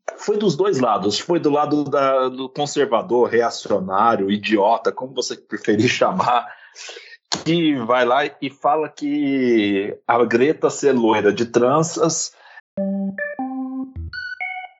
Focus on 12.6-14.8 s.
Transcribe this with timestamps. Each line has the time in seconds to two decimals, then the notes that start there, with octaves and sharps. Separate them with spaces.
12.78 G3
13.18 D5
13.39 C4
13.96 E2
14.13 F#6
14.41 F#5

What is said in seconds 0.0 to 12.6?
Foi dos dois lados, foi do lado da- do conservador, reacionário, idiota, como você preferir chamar, que vai lá e fala que a Greta ser loira de tranças